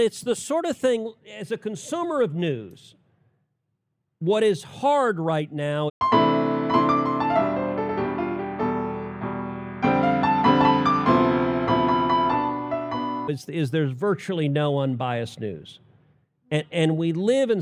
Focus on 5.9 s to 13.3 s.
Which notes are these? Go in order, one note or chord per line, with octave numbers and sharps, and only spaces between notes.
C6
C3 E3 A3 D4 B5
B5
C3 E3 A3 D4 C6
D6
C6
A5
F5
E2 B2 G3 D4 E5
C5
A4
A4
E2 B2 G3 D4 G4
F4
G4
E2 B2 G3 A4
E2 B2 G3
F2 D3 G3 C4 G5
F5
A5
F2 D3 G3 C4 B5
A5
B5
D6
D2 C3 F3 B3 C6
D2 C3 F3 B3 B5
B5
B5
B2 B3 D4 A5
E5
B2 B3 D4 B5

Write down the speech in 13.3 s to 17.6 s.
is, is there's virtually no unbiased news. And, and we live in